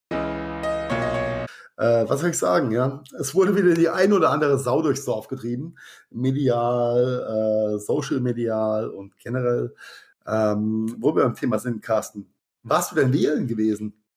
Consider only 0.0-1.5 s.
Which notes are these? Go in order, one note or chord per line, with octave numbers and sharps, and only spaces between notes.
C#2 C#3 E3 D#5
D#5
B1 A#2 C#5
D#5
C#5